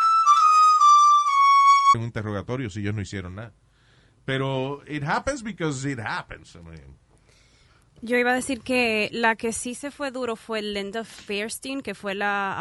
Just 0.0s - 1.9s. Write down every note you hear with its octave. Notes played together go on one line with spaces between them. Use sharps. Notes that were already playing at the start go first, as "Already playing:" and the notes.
Already playing: E6
D6
E6
D#6
D6
D6
C#6